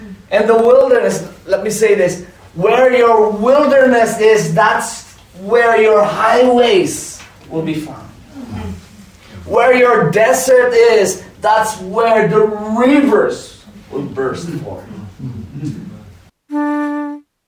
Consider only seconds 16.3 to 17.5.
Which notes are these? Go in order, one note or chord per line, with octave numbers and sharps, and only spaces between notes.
D4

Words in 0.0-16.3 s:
And the wilderness, let me say this where your wilderness is, that's where your highways will be found. Where your desert is, that's where the rivers will burst forth.